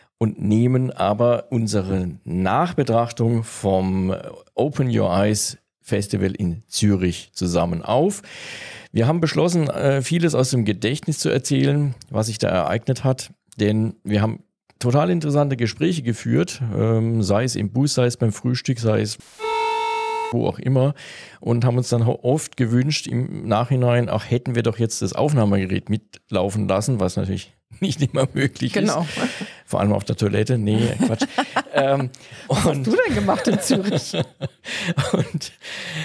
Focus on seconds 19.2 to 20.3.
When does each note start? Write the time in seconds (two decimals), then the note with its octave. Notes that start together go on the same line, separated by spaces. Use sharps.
19.40 A4 A#5